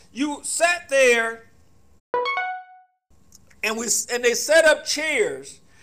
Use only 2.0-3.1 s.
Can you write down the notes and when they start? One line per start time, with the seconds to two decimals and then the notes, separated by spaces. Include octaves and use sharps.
2.14 B4
2.25 C#6
2.37 F#5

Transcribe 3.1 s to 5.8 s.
and we and they set up chairs